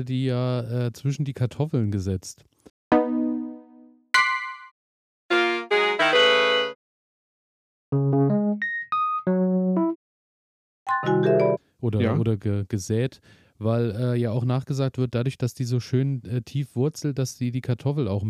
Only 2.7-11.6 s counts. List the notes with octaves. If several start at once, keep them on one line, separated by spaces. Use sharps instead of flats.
B3 D#4
C6 D6 F#6 B6 C7
A#3 F4
F#3 G#3 D#4 G#4
D#3 E4
C#3 A3 G#4 B4
C#3
C#3
G#3
A#6
D#6
F#3
E4
G5 G#5 C6 F#6 A6
C3 D#3 G3 E4 F#4 G#5
G4 G#4 A#4 C5 E5
D5 B5